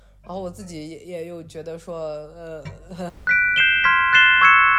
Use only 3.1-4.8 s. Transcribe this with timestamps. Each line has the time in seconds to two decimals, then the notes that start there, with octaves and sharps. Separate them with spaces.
3.27 F#6 B6 D7
3.56 G6 C7 E7 G7
3.84 C6 F6 G#6 B6
4.13 F#6 A6 C7 E7 G7
4.41 C#6 E6 G#6 C#7 E7